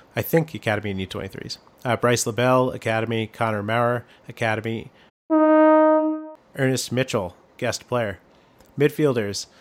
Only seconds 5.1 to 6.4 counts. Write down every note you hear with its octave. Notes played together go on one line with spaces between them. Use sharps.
D#4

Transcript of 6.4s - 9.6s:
Ernest Mitchell, guest player. Midfielders,